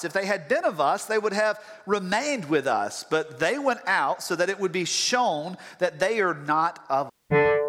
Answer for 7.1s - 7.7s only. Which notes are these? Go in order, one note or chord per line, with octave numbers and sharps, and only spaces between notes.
D3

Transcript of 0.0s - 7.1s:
If they had been of us, they would have remained with us. But they went out so that it would be shown that they are not of